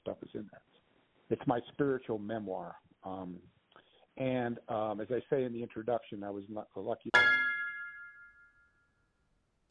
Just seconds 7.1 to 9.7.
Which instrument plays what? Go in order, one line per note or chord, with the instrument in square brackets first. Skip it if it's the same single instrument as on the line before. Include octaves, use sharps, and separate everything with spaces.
[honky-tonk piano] F6 G#6 C7